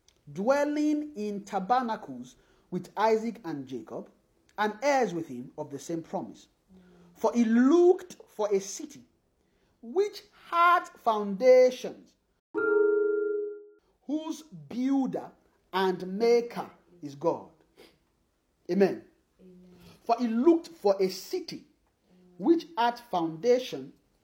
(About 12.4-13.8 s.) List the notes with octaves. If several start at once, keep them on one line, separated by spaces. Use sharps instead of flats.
E4 G#4 A4 F6